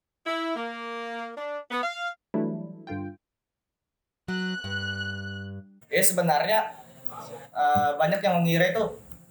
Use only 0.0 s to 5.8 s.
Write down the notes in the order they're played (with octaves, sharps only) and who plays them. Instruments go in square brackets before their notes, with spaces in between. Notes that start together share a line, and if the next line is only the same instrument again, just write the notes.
[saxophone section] E4
A#3
D4
B3
F5
[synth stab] E3 F#3 G3 A3 D4 E4
G2 D3 F4 G5
[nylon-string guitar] F#3 [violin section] F#6
[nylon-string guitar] G2